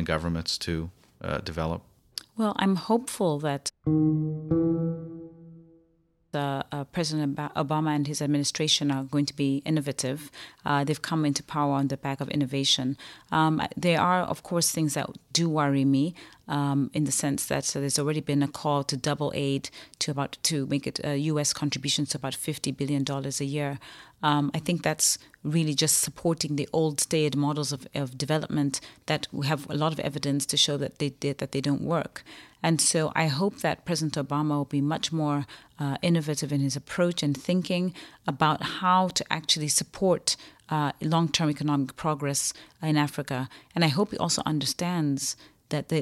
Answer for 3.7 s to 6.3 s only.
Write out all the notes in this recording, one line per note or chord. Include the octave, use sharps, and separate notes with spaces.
D#3
E3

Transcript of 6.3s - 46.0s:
uh, uh, President Obama and his administration are going to be innovative. Uh, they've come into power on the back of innovation. Um, there are, of course, things that do worry me um, in the sense that so there's already been a call to double aid to about to make it U.S. Contributions to about 50 billion dollars a year. Um, I think that's really just supporting the old staid models of, of development that we have a lot of evidence to show that they did that they don't work. And so I hope that President Obama will be much more uh, innovative in his approach and thinking about how to actually support uh, long term economic progress in Africa. And I hope he also understands that the,